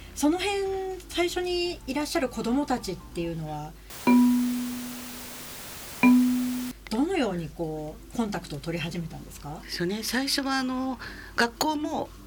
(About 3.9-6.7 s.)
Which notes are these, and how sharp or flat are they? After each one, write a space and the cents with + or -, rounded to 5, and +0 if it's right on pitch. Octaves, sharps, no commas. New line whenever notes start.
B3 -5
B3 +20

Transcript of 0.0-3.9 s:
その辺最初にいらっしゃる子どもたちっていうのは